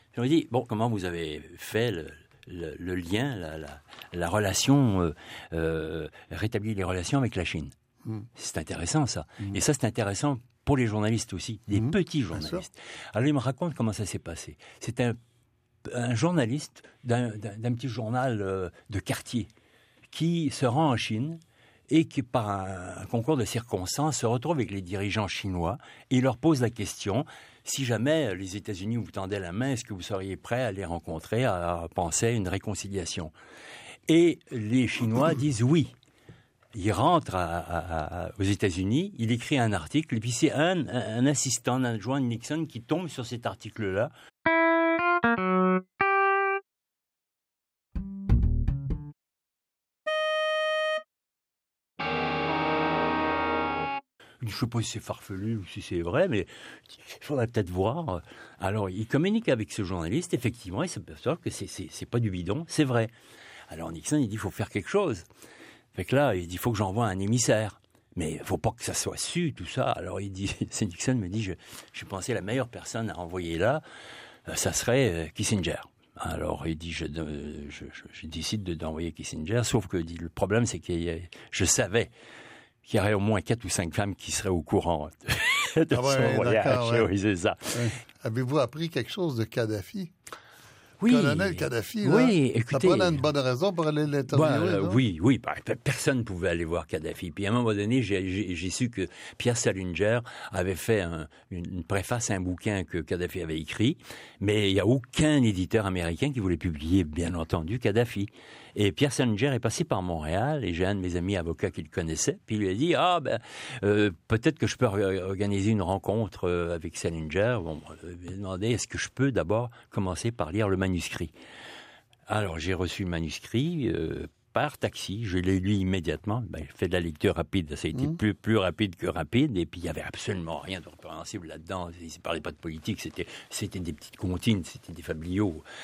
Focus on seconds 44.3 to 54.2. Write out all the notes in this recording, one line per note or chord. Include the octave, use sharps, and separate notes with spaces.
E4
F4
A#3
F#3
G4
G3
A#1
D#1
C#3
D3
D#5
E2 D#3 C#4 G4
D#4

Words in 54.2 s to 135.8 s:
Je ne sais pas si c'est farfelu ou si c'est vrai, mais il faudrait peut-être voir. Alors, il communique avec ce journaliste, effectivement, il s'aperçoit que c'est, pas du bidon, c'est vrai. Alors Nixon, il dit, il faut faire quelque chose. Fait que là, il dit, il faut que j'envoie un émissaire. Mais faut pas que ça soit su, tout ça. Alors il dit, c'est Nixon me dit, je, je pensais la meilleure personne à envoyer là, euh, ça serait euh, Kissinger. Alors il dit, je, euh, je, je, je décide de- d'envoyer Kissinger, sauf que dit, le problème c'est que je savais qu'il y aurait au moins quatre ou cinq femmes qui seraient au courant de Ah ouais, son voyage. d'accord, ouais. Oui, c'est ça. Oui. Avez-vous appris quelque chose de Kadhafi? Oui, Colonel Kadhafi, là, oui, ça écoutez, prenait une bonne raison pour aller l'interviewer, Bah, oui, oui, bah, pe- personne ne pouvait aller voir Kadhafi. Puis à un moment donné, j'ai- su que Pierre Salinger avait fait un- une, préface à un bouquin que Kadhafi avait écrit, mais il n'y a aucun éditeur américain qui voulait publier, bien entendu, Kadhafi. Et Pierre Salinger est passé par Montréal, et j'ai un de mes amis avocats qui le connaissait, puis il lui a dit, ah ben, euh, peut-être que je peux or- organiser une rencontre euh, avec Salinger. Bon, euh, il m'a demandé, est-ce que je peux d'abord commencer par lire le manuscrit alors j'ai reçu le manuscrit euh, par taxi, je l'ai lu immédiatement. Ben, j'ai fait de la lecture rapide, ça a été plus plus rapide que rapide. Et puis il y avait absolument rien de répréhensible là-dedans. Il ne parlait pas de politique, c'était c'était des petites comptines, c'était des fabliaux.